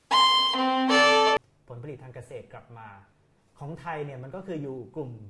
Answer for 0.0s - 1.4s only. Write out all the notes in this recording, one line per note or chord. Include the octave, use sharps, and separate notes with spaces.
C6
C4
A4 D5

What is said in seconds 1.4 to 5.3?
ผลผลิตทางเกษตรกลับมาของไทยเนี่ยมันก็คืออยู่กลุ่ม